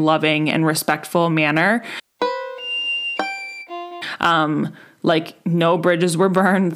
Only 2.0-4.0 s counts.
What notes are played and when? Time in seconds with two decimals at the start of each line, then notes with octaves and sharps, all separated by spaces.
2.22 B4 C5
2.60 F7
3.19 G5 D7
3.69 F4